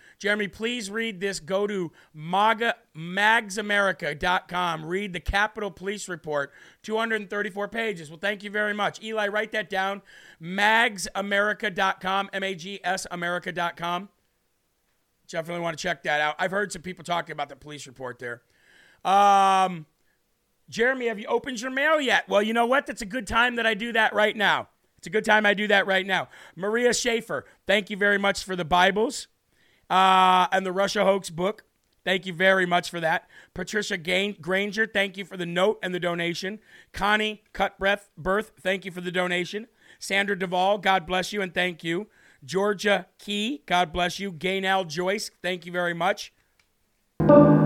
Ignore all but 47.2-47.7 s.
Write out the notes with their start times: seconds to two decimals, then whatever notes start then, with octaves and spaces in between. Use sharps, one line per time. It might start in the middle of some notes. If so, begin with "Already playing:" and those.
Already playing: D#2 D3 G#3 B3 F4
47.29 D4